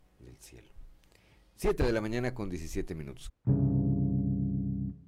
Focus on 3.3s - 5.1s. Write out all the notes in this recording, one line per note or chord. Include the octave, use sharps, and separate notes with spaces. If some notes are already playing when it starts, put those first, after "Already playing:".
C2 G2 C#3 E3